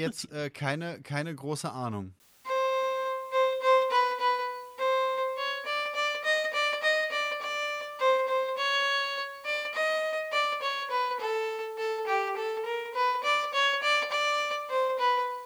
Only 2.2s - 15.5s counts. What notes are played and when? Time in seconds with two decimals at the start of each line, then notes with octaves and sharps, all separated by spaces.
2.45 C5
3.32 C5
3.62 C5
3.91 B4
4.20 B4
4.78 C5
5.37 C#5
5.66 D5
5.95 D5
6.24 D#5
6.53 D5
6.83 D#5
7.11 D5
7.41 D5
7.99 C5
8.28 C5
8.57 C#5
9.45 D5
9.74 D#5
10.32 D5
10.62 C#5
10.91 B4
11.20 A4
11.78 A4
12.07 G4
12.36 A4
12.65 A#4
12.95 B4
13.24 D5
13.53 C#5
13.82 D5
14.11 D5
14.70 C5
14.99 B4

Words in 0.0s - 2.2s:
jetzt jetzt äh, keine, keine große Ahnung.